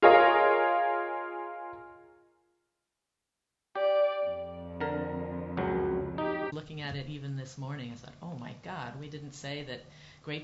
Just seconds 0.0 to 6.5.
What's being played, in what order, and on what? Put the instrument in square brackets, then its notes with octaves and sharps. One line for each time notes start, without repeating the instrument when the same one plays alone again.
[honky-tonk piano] F4 G#4 A#4 C#5 D#5 F5
[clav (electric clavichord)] G4 [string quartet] D5
[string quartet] F2
[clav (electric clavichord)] D3 A#4
C#2 F#2 F#3
[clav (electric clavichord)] D#4 [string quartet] G4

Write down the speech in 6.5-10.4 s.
looking at it even this morning. I thought, oh my God, we didn't say that Great